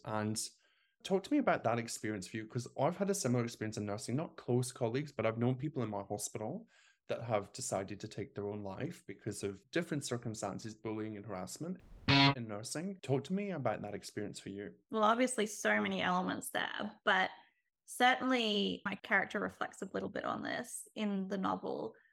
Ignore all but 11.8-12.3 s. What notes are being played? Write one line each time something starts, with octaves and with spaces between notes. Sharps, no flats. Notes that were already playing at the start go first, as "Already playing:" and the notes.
C#3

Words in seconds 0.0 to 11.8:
And talk to me about that experience for you, because I've had a similar experience in nursing, not close colleagues, but I've known people in my hospital that have decided to take their own life because of different circumstances, bullying and harassment